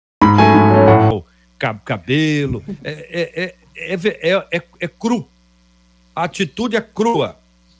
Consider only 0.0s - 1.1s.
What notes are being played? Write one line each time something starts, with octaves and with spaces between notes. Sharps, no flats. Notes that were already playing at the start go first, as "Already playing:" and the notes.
G#2 B5
F#3 A3 C#4 G#5
G#2
F#3 A3 C#4
A2 F#5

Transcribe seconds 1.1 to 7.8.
o cabelo. É, é, é, é, cru. A atitude é crua.